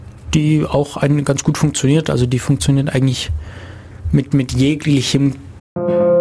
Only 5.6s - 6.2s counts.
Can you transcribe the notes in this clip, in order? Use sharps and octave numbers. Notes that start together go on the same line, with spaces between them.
F3
F3
F3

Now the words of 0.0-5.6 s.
die auch ein, ganz gut funktioniert. Also die funktioniert eigentlich mit, mit jeglichem